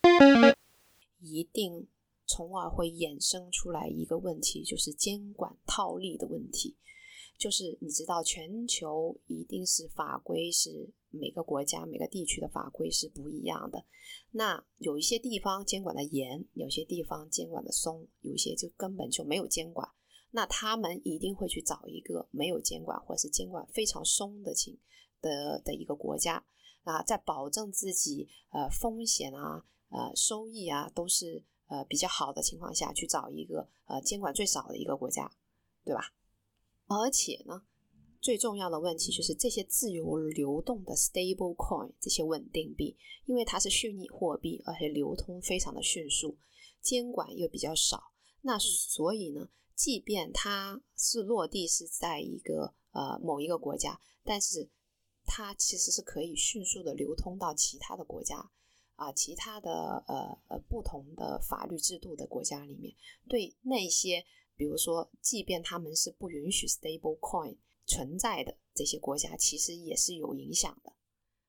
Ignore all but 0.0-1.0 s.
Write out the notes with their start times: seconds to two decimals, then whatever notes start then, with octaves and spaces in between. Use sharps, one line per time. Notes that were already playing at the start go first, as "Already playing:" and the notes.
0.04 F4
0.20 C#4
0.35 A#3
0.43 C#4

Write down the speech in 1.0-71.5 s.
一定。从而会衍生出来一个问题，就是监管套利的问题。就是你知道，全球一定是法规是每个国家每个地区的法规是不一样的。那有一些地方监管的严，有些地方监管的松，有些就根本就没有监管。那他们一定会去找一个没有监管或者是监管非常松的情的的一个国家啊，在保证自己呃风险啊呃收益啊都是。呃，比较好的情况下去找一个呃监管最少的一个国家，对吧？而且呢，最重要的问题就是这些自由流动的 stable coin 这些稳定币，因为它是虚拟货币，而且流通非常的迅速，监管又比较少，那所以呢，即便它是落地是在一个呃某一个国家，但是它其实是可以迅速的流通到其他的国家。啊，其他的呃呃不同的法律制度的国家里面，对那些 比如说，即便他们是不允许 stable coin 存在的这些国家，其实也是有影响的。